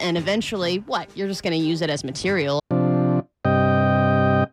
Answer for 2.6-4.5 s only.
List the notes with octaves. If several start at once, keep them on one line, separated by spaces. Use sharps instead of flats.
C3 F3 D4
G2 C3 D#5 G5